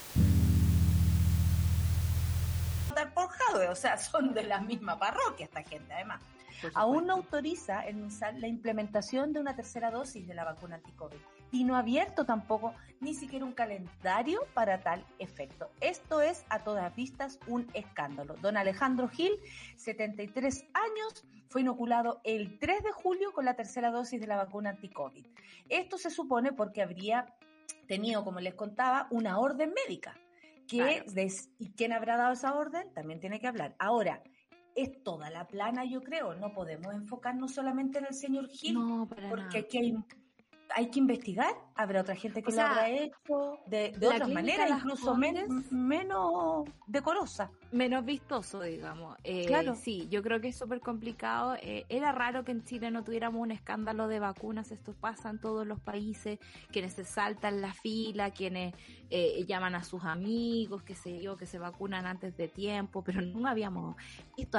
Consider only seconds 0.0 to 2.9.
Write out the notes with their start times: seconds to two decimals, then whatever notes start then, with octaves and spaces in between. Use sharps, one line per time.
0.16 E1 E2 G2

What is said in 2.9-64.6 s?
votar por Jadwe, o sea, son de la misma parroquia esta gente además. Aún no autoriza el MinSal la implementación de una tercera dosis de la vacuna anti-COVID y no ha abierto tampoco ni siquiera un calendario para tal efecto. Esto es a todas vistas un escándalo. Don Alejandro Gil, 73 años, fue inoculado el 3 de julio con la tercera dosis de la vacuna anti-COVID. Esto se supone porque habría tenido, como les contaba, una orden médica. Que Claro. des- ¿Y quién habrá dado esa orden? También tiene que hablar. Ahora, es toda la plana, yo creo. No podemos enfocarnos solamente en el señor Gil, No, porque nada. aquí hay, hay que investigar. Habrá otra gente que O lo sea, habrá hecho de, de otras maneras, incluso men- Condes- menos decorosa. menos vistoso, digamos. Eh, Claro. Sí, yo creo que es súper complicado. Eh, era raro que en Chile no tuviéramos un escándalo de vacunas. Esto pasa en todos los países. Quienes se saltan la fila, quienes eh, llaman a sus amigos, que sé yo, que se vacunan antes de tiempo, pero no habíamos visto